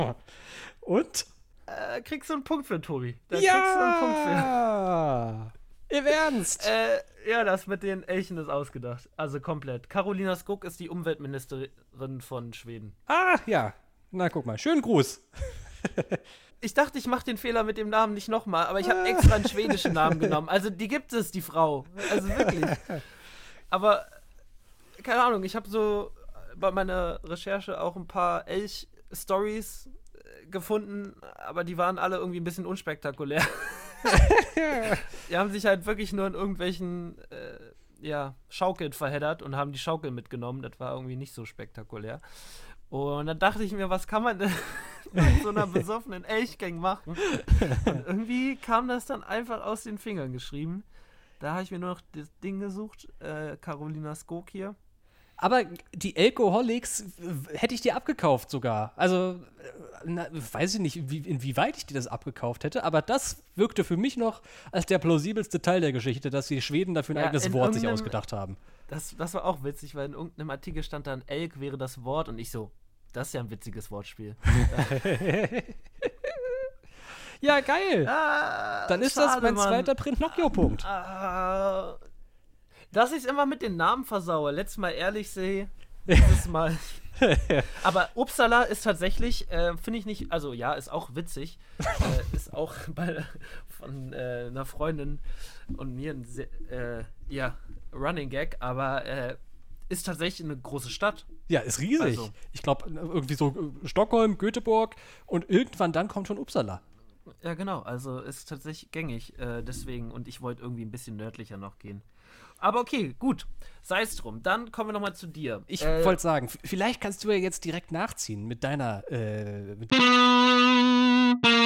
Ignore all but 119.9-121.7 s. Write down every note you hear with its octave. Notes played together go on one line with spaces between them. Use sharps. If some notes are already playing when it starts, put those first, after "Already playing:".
C4
B3
A#3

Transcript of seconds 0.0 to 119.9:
und? Äh, kriegst du einen Punkt für, Tobi. Da ja! kriegst du einen Punkt für. Im Ernst? Äh, ja, das mit den Elchen ist ausgedacht. Also komplett. Carolina Skog ist die Umweltministerin von Schweden. Ah, ja. Na, guck mal. Schönen Gruß. ich dachte, ich mache den Fehler mit dem Namen nicht nochmal, aber ich habe extra einen schwedischen Namen genommen. Also die gibt es, die Frau. Also wirklich. Aber, keine Ahnung, ich habe so bei meiner Recherche auch ein paar Elch-Stories äh, gefunden, aber die waren alle irgendwie ein bisschen unspektakulär. die haben sich halt wirklich nur in irgendwelchen äh, ja, Schaukeln verheddert und haben die Schaukel mitgenommen. Das war irgendwie nicht so spektakulär. Und dann dachte ich mir, was kann man denn mit so einer besoffenen Elchgang machen? Und irgendwie kam das dann einfach aus den Fingern geschrieben. Da habe ich mir nur noch das Ding gesucht, äh, Carolina Skok hier. Aber die Alcoholics hätte ich dir abgekauft sogar. Also, äh, na, weiß ich nicht, wie, inwieweit ich dir das abgekauft hätte, aber das wirkte für mich noch als der plausibelste Teil der Geschichte, dass die Schweden dafür ein ja, eigenes Wort sich ausgedacht haben. Das, das war auch witzig, weil in irgendeinem Artikel stand dann, Elk wäre das Wort und ich so, das ist ja ein witziges Wortspiel. ja, geil. Ah, Dann ist schade, das mein Mann. zweiter Print-Nocchio-Punkt. Ah, dass ich es immer mit den Namen versaue. Letztes Mal ehrlich sehe, dieses Mal. Aber Uppsala ist tatsächlich, äh, finde ich nicht, also ja, ist auch witzig. äh, ist auch bei, von äh, einer Freundin und mir ein äh, ja, Running Gag, aber äh, ist tatsächlich eine große Stadt. Ja, ist riesig. Also. Ich glaube, irgendwie so Stockholm, Göteborg und irgendwann dann kommt schon Uppsala. Ja, genau. Also ist tatsächlich gängig. Äh, deswegen. Und ich wollte irgendwie ein bisschen nördlicher noch gehen. Aber okay, gut. Sei es drum. Dann kommen wir nochmal zu dir. Ich Äh, wollte sagen, vielleicht kannst du ja jetzt direkt nachziehen mit deiner, äh, mit